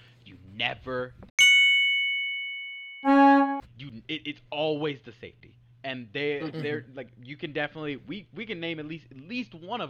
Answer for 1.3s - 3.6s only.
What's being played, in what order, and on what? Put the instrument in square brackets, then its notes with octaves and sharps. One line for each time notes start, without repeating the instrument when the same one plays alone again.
[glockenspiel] C#7 F#7
[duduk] C#4 [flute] G#5